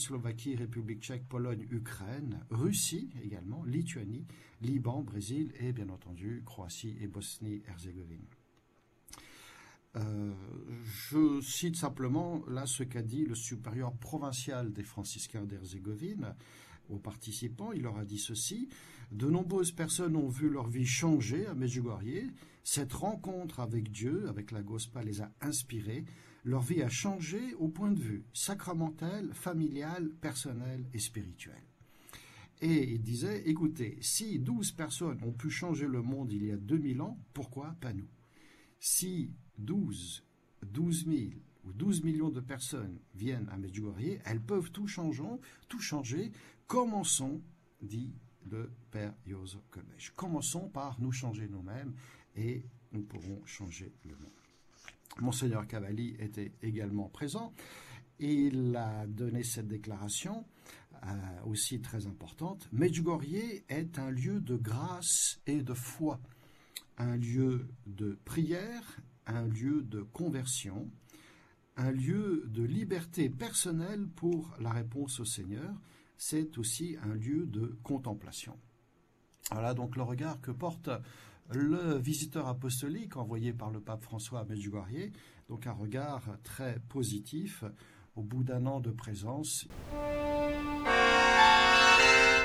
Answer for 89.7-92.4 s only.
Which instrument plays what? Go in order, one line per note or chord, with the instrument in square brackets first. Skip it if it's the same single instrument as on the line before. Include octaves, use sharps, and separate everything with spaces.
[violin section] D4
[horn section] A#3 C4 F#4
[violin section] A5 A6
E6 F#6 A6
[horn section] C3 A#4 C5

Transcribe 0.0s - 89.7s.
Slovaquie, République tchèque, Pologne, Ukraine, Russie également, Lituanie, Liban, Brésil et bien entendu Croatie et Bosnie-Herzégovine. Euh, je cite simplement là ce qu'a dit le supérieur provincial des franciscains d'Herzégovine aux participants. Il leur a dit ceci De nombreuses personnes ont vu leur vie changer à Medjugorje. Cette rencontre avec Dieu, avec la Gospa, les a inspirés. Leur vie a changé au point de vue sacramentel, familial, personnel et spirituel. Et il disait Écoutez, si douze personnes ont pu changer le monde il y a 2000 ans, pourquoi pas nous? Si 12, 12 000 ou 12 millions de personnes viennent à Medjugorje, elles peuvent tout changer, tout changer. Commençons, dit le père Joseph Kolmech. Commençons par nous changer nous-mêmes et nous pourrons changer le monde. Monseigneur Cavalli était également présent il a donné cette déclaration euh, aussi très importante. Medjugorje est un lieu de grâce et de foi un lieu de prière, un lieu de conversion, un lieu de liberté personnelle pour la réponse au Seigneur, c'est aussi un lieu de contemplation. Voilà donc le regard que porte le visiteur apostolique envoyé par le pape François à Medjugorje, donc un regard très positif au bout d'un an de présence,